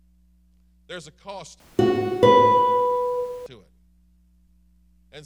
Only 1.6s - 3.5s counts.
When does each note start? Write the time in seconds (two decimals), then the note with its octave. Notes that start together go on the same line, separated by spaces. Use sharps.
1.79 F#4
2.23 B4